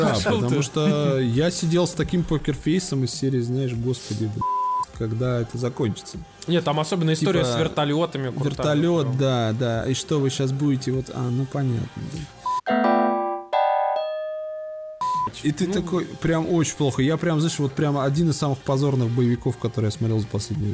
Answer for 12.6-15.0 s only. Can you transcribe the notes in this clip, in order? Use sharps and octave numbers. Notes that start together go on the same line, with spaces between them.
A3 B3 B4 E5 F#5 G6
F4 D5 G5 B5 D6
D5 D#5 F#5 G5 A5 B5
D#5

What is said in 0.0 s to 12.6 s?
Да, пошел потому ты. что я сидел с таким покерфейсом из серии, знаешь, господи, блин, когда это закончится. нет, там особенно история Типа, с вертолетами. крутая. Вертолет, да, да. И что вы сейчас будете вот, а, ну понятно. да.